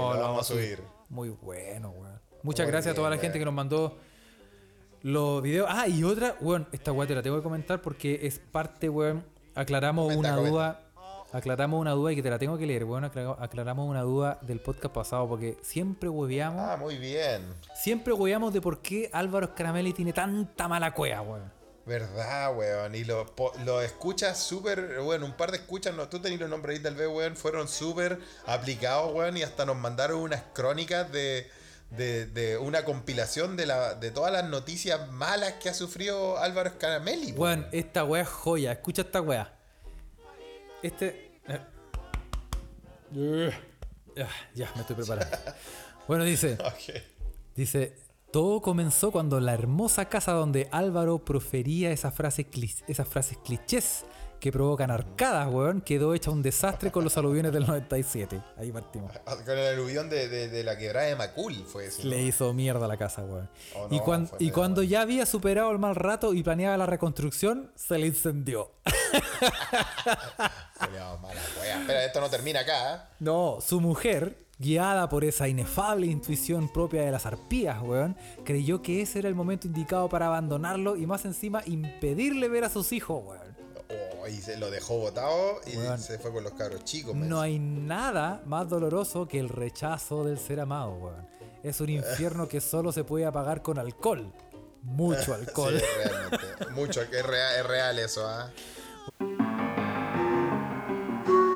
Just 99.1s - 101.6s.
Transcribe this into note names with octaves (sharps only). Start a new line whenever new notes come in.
G3
A2
G#1
G#2
G#1
E2 F4
F#1
G#3
C2
G3
A#2
G2 F#4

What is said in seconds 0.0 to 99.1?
lo vamos a subir. Muy bueno, weón. Muchas Muy gracias a toda la gente que nos mandó Los videos. Ah, y otra, weón, esta weá te la tengo que comentar porque es parte, weón. Aclaramos Comenta, una comenta. duda. Aclaramos una duda y que te la tengo que leer, aclara- Aclaramos una duda del podcast pasado porque siempre hueveamos. Ah, muy bien. Siempre hueveamos de por qué Álvaro Scaramelli tiene tanta mala cueva, weón. Verdad, weón. Y lo, po- lo escuchas súper, bueno, un par de escuchas, no, tú tenés los nombres ahí tal vez, weón, fueron súper aplicados, weón, y hasta nos mandaron unas crónicas de, de, de una compilación de, la, de todas las noticias malas que ha sufrido Álvaro Scaramelli. Weón, esta weá es joya. Escucha esta weá. Este. eh. Ya, ya, me estoy preparando. Bueno, dice. Ok. Dice, todo comenzó cuando la hermosa casa donde Álvaro profería esas frases, esas frases clichés que provocan arcadas, weón, quedó hecha un desastre con los aluviones del 97. Ahí partimos. Con el aluvión de, de, de la quebrada de Macul fue ese. ¿no? Le hizo mierda a la casa, weón. Oh, y, cuan- cuando ya había superado el mal rato y planeaba la reconstrucción, se le incendió. Mala. Espera, esto no termina acá, ¿eh? No, su mujer, guiada por esa inefable intuición propia de las arpías, weón, creyó que ese era el momento indicado para abandonarlo y más encima impedirle ver a sus hijos, weón. Oh, y se lo dejó botado y se fue con los cabros chicos. man. No hay nada más doloroso que el rechazo del ser amado, weón. Es un infierno que solo se puede apagar con alcohol. Mucho alcohol. Sí, realmente. Mucho, es real, es real eso, ¿ah?